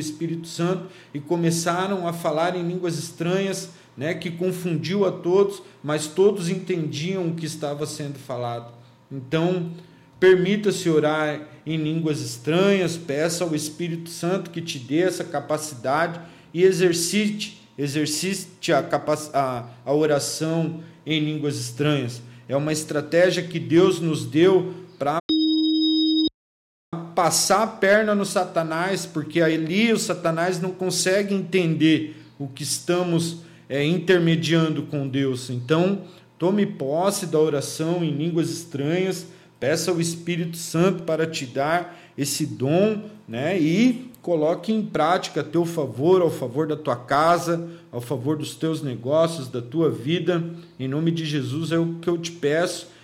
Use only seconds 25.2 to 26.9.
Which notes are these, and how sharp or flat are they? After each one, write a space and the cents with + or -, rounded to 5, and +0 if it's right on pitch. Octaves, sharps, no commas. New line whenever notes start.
D#4 +20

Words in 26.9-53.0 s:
passar a perna no Satanás, porque ali o Satanás não consegue entender o que estamos é, intermediando com Deus. Então, tome posse da oração em línguas estranhas, peça ao Espírito Santo para te dar esse dom, né? E coloque em prática a teu favor, ao favor da tua casa, ao favor dos teus negócios, da tua vida. Em nome de Jesus é o que eu te peço